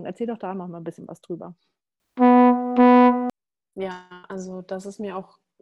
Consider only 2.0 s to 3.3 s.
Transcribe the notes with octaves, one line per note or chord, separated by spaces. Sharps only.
B3
B3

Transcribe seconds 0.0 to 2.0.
Erzähl doch da noch mal ein bisschen was drüber.